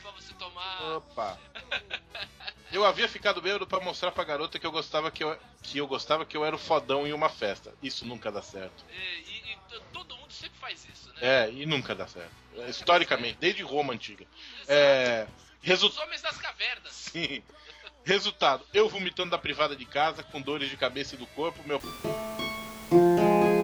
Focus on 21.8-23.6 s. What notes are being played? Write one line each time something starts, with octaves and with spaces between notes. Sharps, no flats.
D6
A3
C#6
F3
G#3
G#4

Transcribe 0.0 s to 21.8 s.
pra você tomar. Opa. Eu havia ficado bêbado pra mostrar pra garota que eu gostava que eu, que eu gostava que eu era o fodão em uma festa. Isso nunca dá certo. E, e- e todo mundo sempre faz isso, né? É, e nunca dá certo. É, Historicamente, desde Roma antiga. É, resu- Os homens das cavernas. Sim. Resultado, eu vomitando da privada de casa, com dores de cabeça e do corpo, meu